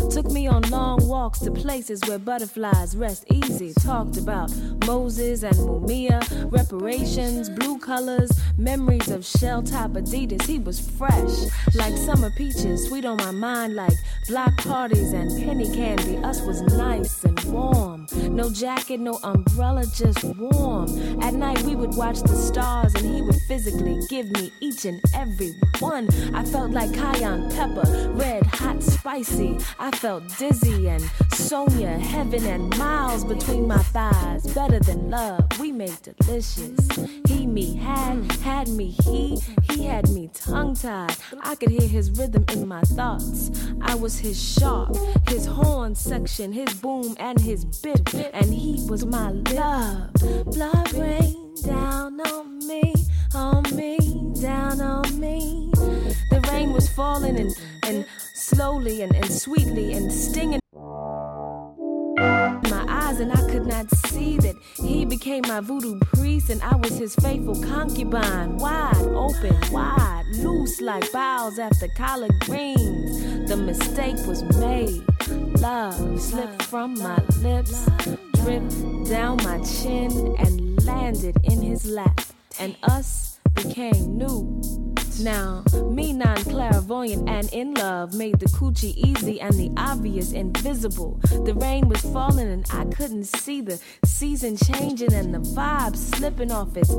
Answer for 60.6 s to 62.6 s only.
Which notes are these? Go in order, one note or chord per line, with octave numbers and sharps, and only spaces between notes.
D2
D4 E4 G4
G2 B3 F5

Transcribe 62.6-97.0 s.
my eyes, and I could not see that he became my voodoo priest and I was his faithful concubine. Wide open, wide, loose like boughs after collard greens. The mistake was made. Love slipped from my lips, dripped down my chin, and landed in his lap. And us became new. Now, me non clairvoyant and in love made the coochie easy and the obvious invisible. The rain was falling and I couldn't see the season changing and the vibe slipping off its